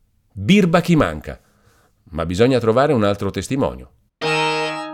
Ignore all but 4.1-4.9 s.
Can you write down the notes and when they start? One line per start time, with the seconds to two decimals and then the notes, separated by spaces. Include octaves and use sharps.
4.22 D#3 A#4 D#5 G#5 A#5 E6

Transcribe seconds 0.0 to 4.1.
Birba chi manca. Ma bisogna trovare un altro testimonio.